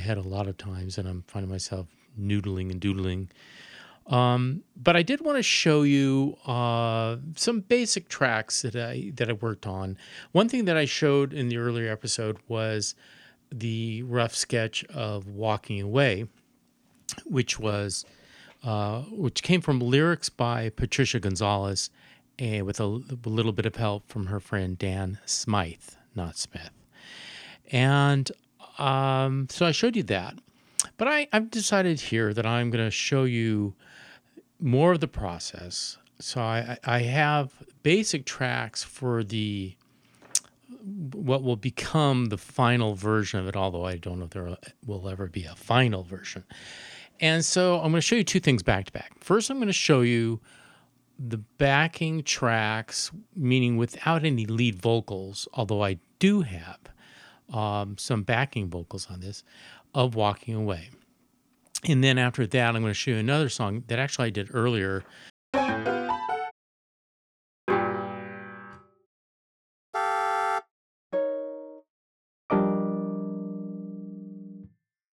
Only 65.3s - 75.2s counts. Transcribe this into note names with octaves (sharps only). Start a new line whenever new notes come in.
C4 C#5 G5 G#5
A2 G6
B3 F4 G4 F5
A5 B5
A4 F#5
G2 A#2 F#4 G4 G5
G4 A4 F5
D#4 A#4 C#5
F3 G3 D4 A#4 D#5 D6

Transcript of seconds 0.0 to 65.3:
head a lot of times, and I'm finding myself noodling and doodling. Um, but I did want to show you uh, some basic tracks that I that I worked on. One thing that I showed in the earlier episode was the rough sketch of Walking Away, which was uh, which came from lyrics by Patricia Gonzalez, and with a, a little bit of help from her friend Dan Smythe, not Smith. And um, so I showed you that, but I, I've decided here that I'm going to show you more of the process. So I, I have basic tracks for the what will become the final version of it, although I don't know if there will ever be a final version. And so I'm going to show you two things back to back. First, I'm going to show you the backing tracks, meaning without any lead vocals, although I do have um, some backing vocals on this, of Walking Away. And then after that, I'm going to show you another song that actually I did earlier,